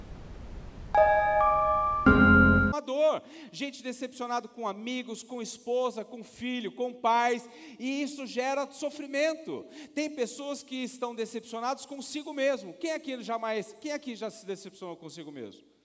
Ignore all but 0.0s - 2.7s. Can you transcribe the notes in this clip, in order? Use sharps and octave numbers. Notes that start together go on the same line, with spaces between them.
D#5 G#5
D6
F1 G#3 C4 F6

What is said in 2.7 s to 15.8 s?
a dor. Gente decepcionado com amigos, com esposa, com filho, com pais, e isso gera sofrimento. Tem pessoas que estão decepcionados consigo mesmo. Quem aqui jamais, quem aqui já se decepcionou consigo mesmo?